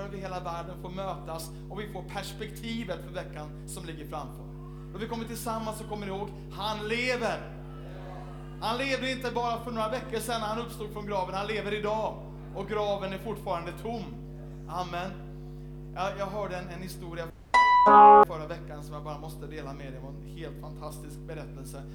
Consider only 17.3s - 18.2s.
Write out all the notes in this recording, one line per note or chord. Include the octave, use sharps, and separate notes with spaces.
B5
G#3 C#4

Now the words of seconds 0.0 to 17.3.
över hela världen får mötas och vi får perspektivet för veckan som ligger framför. Då vi kommer tillsammans och kommer ihåg, han lever. Han levde inte bara för några veckor sedan när han uppstod från graven, han lever idag. Och graven är fortfarande tom. Amen. Jag, jag hörde en, en, historia